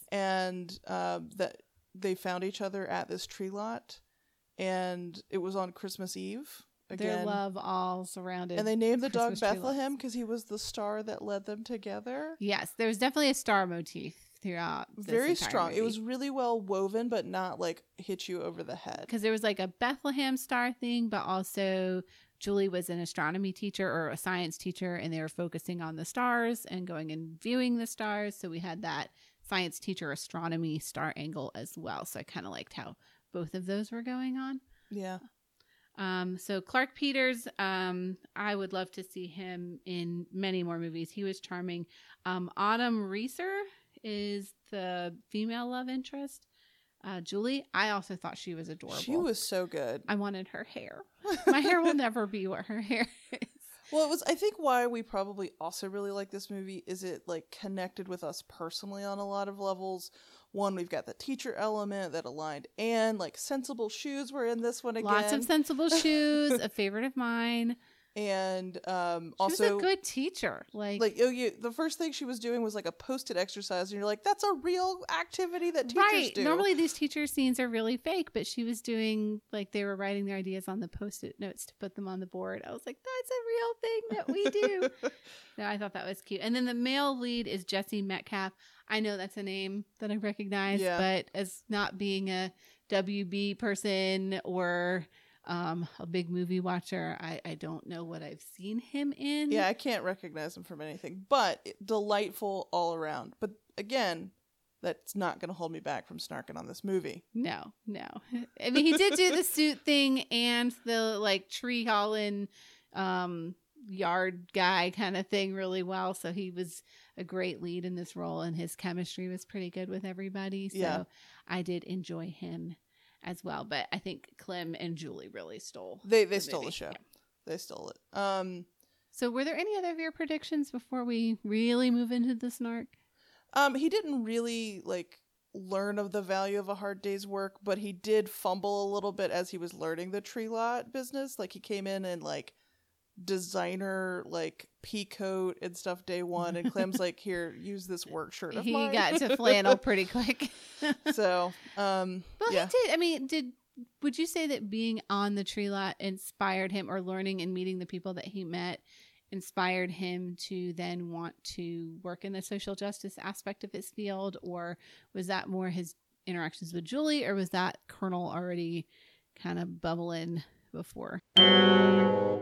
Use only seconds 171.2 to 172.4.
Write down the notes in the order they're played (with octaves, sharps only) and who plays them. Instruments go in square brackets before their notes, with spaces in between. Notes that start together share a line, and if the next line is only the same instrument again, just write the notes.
[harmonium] G#2 B2 [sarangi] F#3 [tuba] G3 [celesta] G7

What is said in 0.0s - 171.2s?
and um, that they found each other at this tree lot and it was on christmas eve their love all surrounded and they named the dog Christmas tree bethlehem because he was the star that led them together? Yes there was definitely a star motif throughout very strong. It was really well woven but not like hit you over the head. Because there was like a Bethlehem star thing, but also Julie was an astronomy teacher or a science teacher, and they were focusing on the stars and going and viewing the stars. So we had that science teacher astronomy star angle as well. So I kind of liked how both of those were going on. yeah Um, so Clarke Peters, um, I would love to see him in many more movies. He was charming. Um, Autumn Reeser is the female love interest. Uh, Julie, I also thought she was adorable. she was so good I wanted her hair. My hair will never be what her hair is. well it was i think why we probably also really like this movie is it like connected with us personally on a lot of levels one we've got the teacher element that aligned and like sensible shoes were in this one again Lots of sensible shoes, a favorite of mine. And um She also was a good teacher. Like, like oh you the first thing she was doing was like a posted exercise and you're like that's a real activity that teachers right. do Normally these teacher scenes are really fake, but she was doing like they were writing their ideas on the post-it notes to put them on the board. I was like, that's a real thing that we do. no, I thought that was cute. And then the male lead is Jesse Metcalfe. I know that's a name that I recognize, Yeah. but as not being a WB person or um, a big movie watcher, I, I don't know what I've seen him in. yeah i can't recognize him from anything but delightful all around but again that's not going to hold me back from snarking on this movie No, no. I mean, he did do the suit thing and the like tree hauling, um, yard guy kind of thing really well. So he was a great lead in this role, and his chemistry was pretty good with everybody. So Yeah. I did enjoy him as well. But I think Clem and Julie really stole. they they the stole movie. the show Yeah. they stole it um So were there any other of your predictions before we really move into the snark? Um, he didn't really like learn of the value of a hard day's work, but he did fumble a little bit as he was learning the tree lot business. Like he came in and like designer like pea coat and stuff day one, and Clem's like, "Here, use this work shirt of He mine." got to flannel pretty quick. so, um, Well, yeah, he did. I mean, did would you say that being on the tree lot inspired him, or learning and meeting the people that he met inspired him to then want to work in the social justice aspect of his field, or was that more his interactions with Julie, or was that kernel already kind of bubbling before.